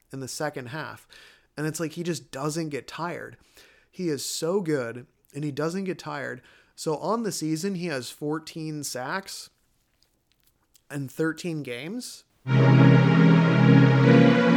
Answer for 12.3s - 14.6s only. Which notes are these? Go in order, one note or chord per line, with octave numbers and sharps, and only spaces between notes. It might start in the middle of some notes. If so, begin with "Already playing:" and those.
C3 E3 G#3 C#4 A#4
F3 A#3 C#4 B4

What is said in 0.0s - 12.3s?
in the second half, and it's like he just doesn't get tired. He is so good and he doesn't get tired. So on the season, he has 14 sacks and 13 games.